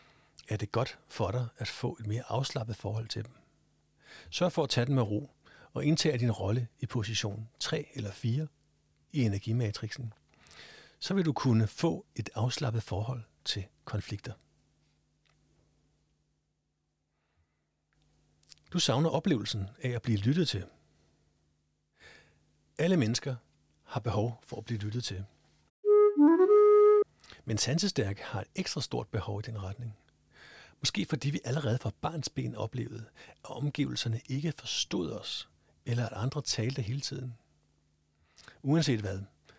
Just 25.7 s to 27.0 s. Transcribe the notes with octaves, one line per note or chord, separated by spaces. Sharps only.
G#4
D4
E4
F#4
G#4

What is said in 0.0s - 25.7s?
er det godt for dig at få et mere afslappet forhold til dem. Sørg for at tage den med ro og indtage din rolle i position 3 eller 4 i energimatrixen. Så vil du kunne få et afslappet forhold til konflikter. Du savner oplevelsen af at blive lyttet til. Alle mennesker har behov for at blive lyttet til.